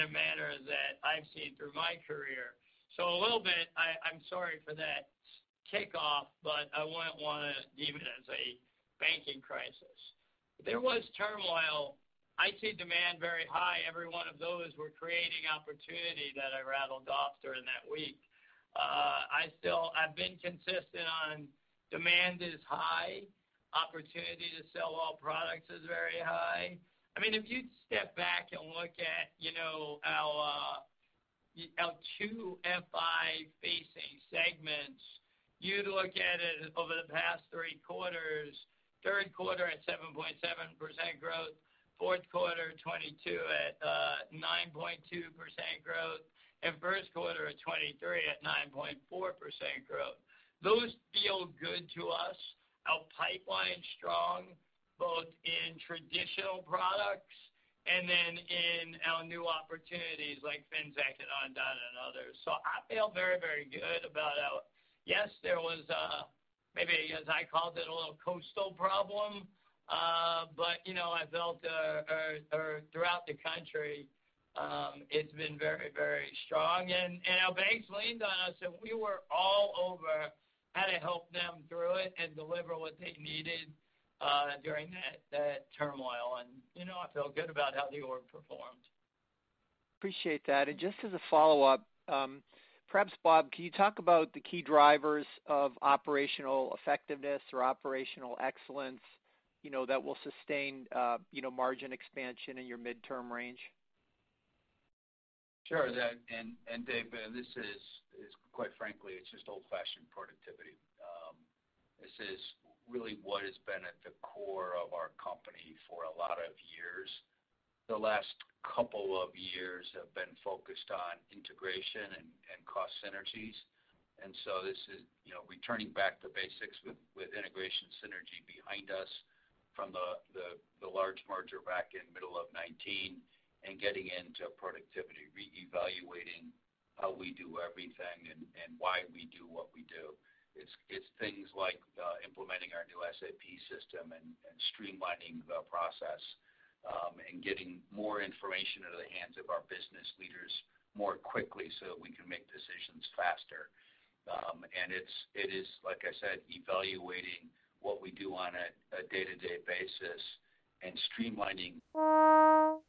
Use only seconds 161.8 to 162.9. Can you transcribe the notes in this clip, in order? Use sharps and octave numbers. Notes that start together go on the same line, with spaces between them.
D#4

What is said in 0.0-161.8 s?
a manner that I've seen through my career. So a little bit, I'm sorry for that kickoff, but I wouldn't wanna deem it as a banking crisis. There was turmoil. I see demand very high. Every one of those were creating opportunity that I rattled off during that week. Uh, I've been consistent on demand is high, opportunity to sell all products is very high. I mean, if you step back and look at, you know, our uh, two FI-facing segments, you'd look at it over the past three quarters, third quarter at 7.7% growth, fourth quarter 2022 at uh, 9.2% growth, and first quarter of 2023 at 9.4% growth. Those feel good to us. Our pipeline's strong, both in traditional products and then in our new opportunities like Finxact and Ondot and others. So I feel very, very good about our. Yes, there was uh, maybe, as I called it, a little coastal problem. Uh, you know, I felt uh, uh, throughout the country, um, it's been very, very strong. And our banks leaned on us, and we were all over how to help them through it and deliver what they needed during that turmoil. And you know, I feel good about how the org performed. Appreciate that. And just as a follow-up, um, perhaps Bob, can you talk about the key drivers of operational effectiveness or operational excellence, you know, that will sustain, uh, you know, margin expansion in your midterm range? Sure. That and and Dave, uh, this is is quite frankly, it's just old-fashioned productivity. Um, this is really what has been at the core of our company for a lot of years. The last couple of years have been focused on integration and cost synergies. And so this is, you know, returning back to basics with integration synergy behind us from the large merger back in middle of 2019 and getting into productivity, reevaluating how we do everything and why we do what we do. It's things like uh, implementing our new SAP system and streamlining the process um, and getting more information into the hands of our business leaders more quickly so that we can make decisions faster. Um, and it's it is, like I said, evaluating what we do on a day-to-day basis and streamlining